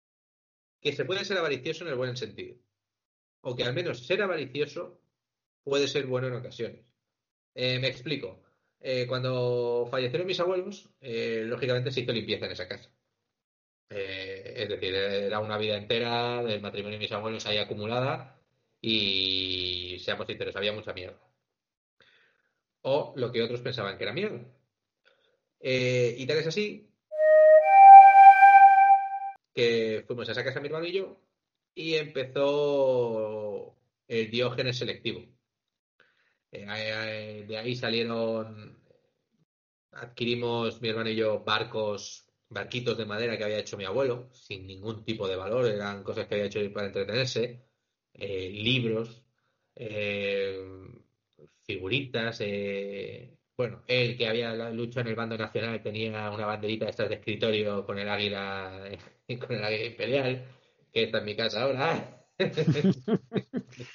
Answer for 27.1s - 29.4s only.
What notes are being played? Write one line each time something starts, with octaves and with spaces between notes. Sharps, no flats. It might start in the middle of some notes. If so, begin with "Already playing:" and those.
D#5
G5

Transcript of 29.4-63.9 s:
que fuimos a esa casa mi hermano y yo y empezó el diógenes selectivo. Eh, eh, de ahí salieron, adquirimos mi hermano y yo barcos, barquitos de madera que había hecho mi abuelo, sin ningún tipo de valor, eran cosas que había hecho para entretenerse, libros, figuritas, bueno, él que había luchado en el bando nacional tenía una banderita de estas de escritorio con el águila, con el águila imperial, que está en mi casa ahora.